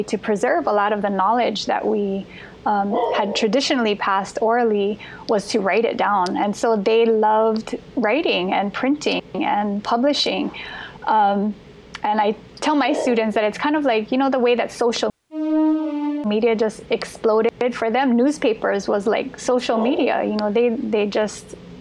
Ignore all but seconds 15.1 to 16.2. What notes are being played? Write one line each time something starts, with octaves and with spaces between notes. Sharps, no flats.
D#4
D4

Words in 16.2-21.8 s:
media just exploded for them. Newspapers was like social media, you know, they, they just